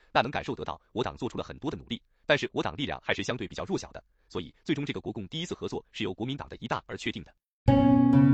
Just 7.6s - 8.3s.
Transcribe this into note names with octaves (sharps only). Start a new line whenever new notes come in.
B2 C#4
C#3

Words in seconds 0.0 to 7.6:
那能感受得到，我党做出了很多的努力，但是我党力量还是相对比较弱小的，所以最终这个国共第一次合作是由国民党的一大而确定的。